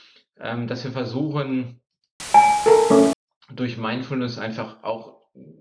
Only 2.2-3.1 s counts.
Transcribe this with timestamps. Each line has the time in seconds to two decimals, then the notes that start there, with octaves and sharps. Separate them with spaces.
2.34 G#5
2.66 A4 A#4
2.90 A3 C#4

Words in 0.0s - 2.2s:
Ähm, dass wir versuchen,